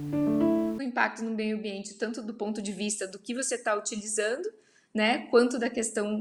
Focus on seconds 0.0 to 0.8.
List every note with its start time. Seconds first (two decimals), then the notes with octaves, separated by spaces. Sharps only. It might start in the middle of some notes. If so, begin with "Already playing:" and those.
Already playing: D3
0.13 D4
0.26 A3
0.40 E4